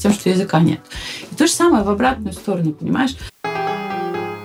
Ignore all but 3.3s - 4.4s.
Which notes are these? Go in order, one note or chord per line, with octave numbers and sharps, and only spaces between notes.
E3 G#4
G4
G3 G#4
F3 G4
G#2 G#4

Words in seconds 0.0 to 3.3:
тем, что языка нет. И то же самое в обратную сторону, понимаешь?